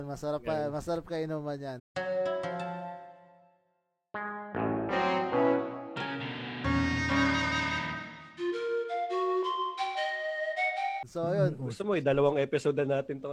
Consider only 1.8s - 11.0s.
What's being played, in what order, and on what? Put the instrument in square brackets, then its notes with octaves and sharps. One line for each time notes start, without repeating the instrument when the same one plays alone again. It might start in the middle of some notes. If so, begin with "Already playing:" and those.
[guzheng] F#3
E4
F3
A5
[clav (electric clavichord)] G#3
A1 F#2 A2
[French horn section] F#3 C4 [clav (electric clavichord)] G3 D#5
[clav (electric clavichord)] B2 [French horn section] C#4 E4 B4
[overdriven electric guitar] C#3 [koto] A#4 G#5
[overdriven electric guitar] B2 D3
[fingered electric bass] E2 A#2 [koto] C#4 [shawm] D#4
[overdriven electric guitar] D#2 E4 [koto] G3 C#4 D5
[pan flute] F4
A#4
F5
F#4
C6
G5
D#5
F#5
G5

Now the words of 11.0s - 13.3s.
So, yun. Gusto mo, eh, dalawang episode na natin to.